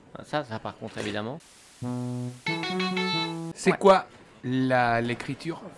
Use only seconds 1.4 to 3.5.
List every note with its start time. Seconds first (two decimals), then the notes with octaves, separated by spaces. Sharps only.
1.82 B2
2.47 E3 A4
2.63 F#4
2.70 F#3
2.80 F#4
2.91 F#3
2.97 A4
3.13 E3